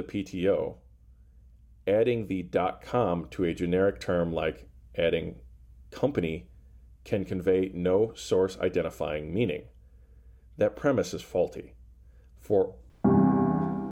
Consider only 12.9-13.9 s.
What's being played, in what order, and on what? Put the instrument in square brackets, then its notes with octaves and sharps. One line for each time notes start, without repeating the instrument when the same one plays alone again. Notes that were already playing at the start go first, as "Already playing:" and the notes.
[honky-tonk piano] E2 G2 C3